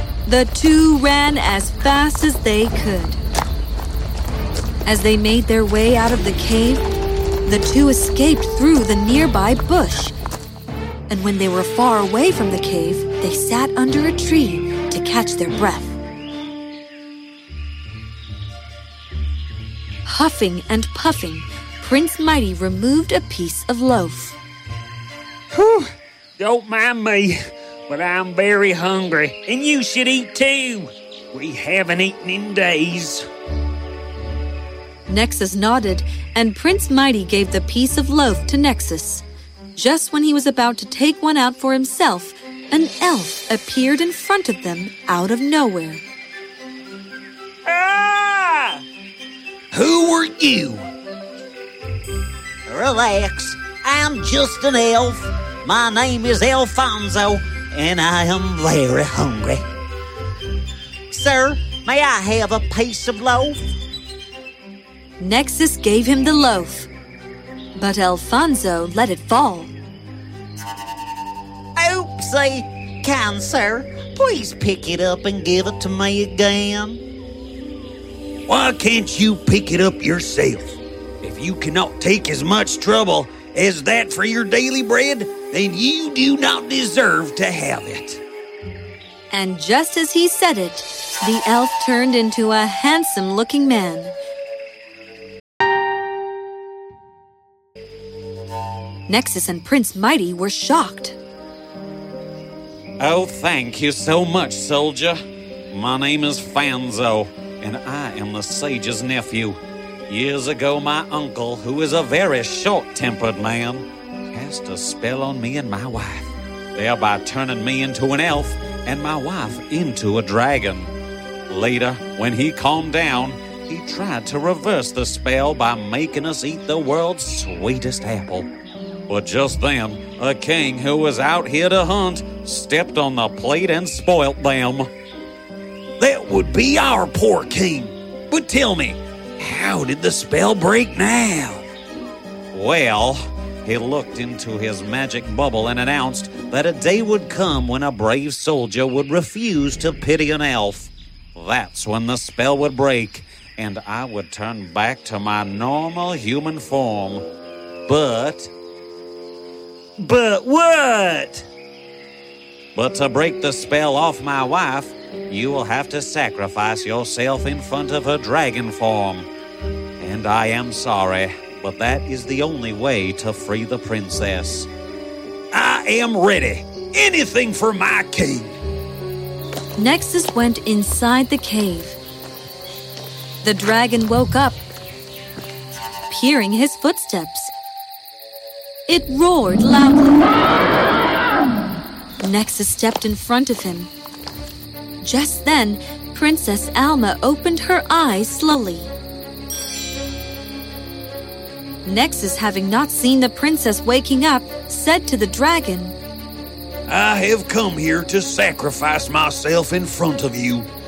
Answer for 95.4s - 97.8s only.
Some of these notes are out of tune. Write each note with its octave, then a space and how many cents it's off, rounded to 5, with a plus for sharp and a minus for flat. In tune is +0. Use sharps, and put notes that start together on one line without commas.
G4 +0 G5 +10 A#5 +0